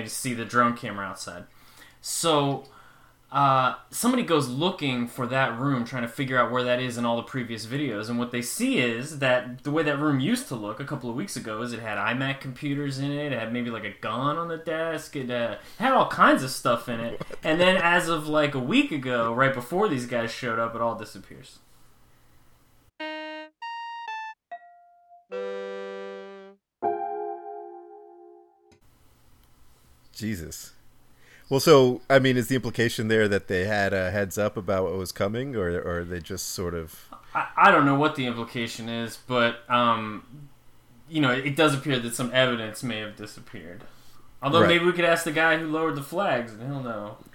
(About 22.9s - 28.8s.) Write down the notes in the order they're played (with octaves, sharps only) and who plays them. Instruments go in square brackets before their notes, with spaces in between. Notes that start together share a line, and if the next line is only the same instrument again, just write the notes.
[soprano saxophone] D#4
A#5
A5
[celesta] F5
[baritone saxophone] G3 [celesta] B4
[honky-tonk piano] F4 G#4 G5